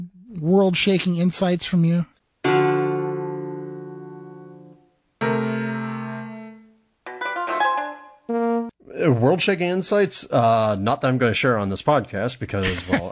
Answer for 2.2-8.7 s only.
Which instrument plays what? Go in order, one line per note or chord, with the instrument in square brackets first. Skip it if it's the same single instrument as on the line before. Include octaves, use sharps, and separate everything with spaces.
[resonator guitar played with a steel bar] D3 F3 [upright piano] F#4
[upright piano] C3 A#4 [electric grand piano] A3
[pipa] B2
G3 B4
F4
B2 D#3 F3 A3
C5 G#5
D4
[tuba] A#3